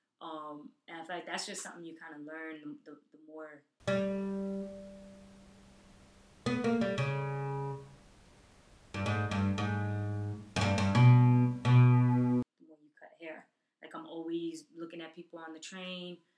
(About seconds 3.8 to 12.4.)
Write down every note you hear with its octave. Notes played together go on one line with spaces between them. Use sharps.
G3
B3
A#3
G3
C#3
G2
G#2
G2
G#2
F#2
G2
G2
B2
B2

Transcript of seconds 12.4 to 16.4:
the more you cut hair. Like I'm always looking at people on the train.